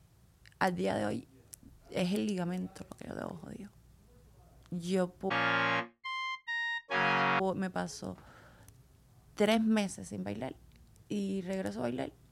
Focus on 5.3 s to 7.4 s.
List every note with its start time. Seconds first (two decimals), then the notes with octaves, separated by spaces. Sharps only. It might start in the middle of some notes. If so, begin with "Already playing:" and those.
Already playing: A#2 F3 A#3 C#4 C#6
6.04 C6
6.47 A#5
6.90 C#3 F#3 A#3 C#4 G#5